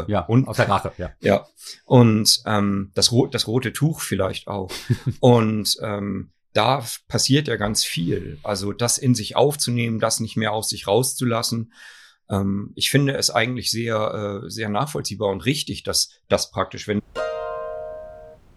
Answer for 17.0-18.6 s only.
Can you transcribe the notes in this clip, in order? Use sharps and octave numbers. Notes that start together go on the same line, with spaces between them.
A#4 C5 D#5 F5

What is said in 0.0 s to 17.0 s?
Ja, und aus der Rache, ja. ja, und ähm, das, Rot, das rote Tuch vielleicht auch. und ähm, da passiert ja ganz viel. Also das in sich aufzunehmen, das nicht mehr aus sich rauszulassen. Ähm, ich finde es eigentlich sehr, äh, sehr nachvollziehbar und richtig, dass das praktisch, wenn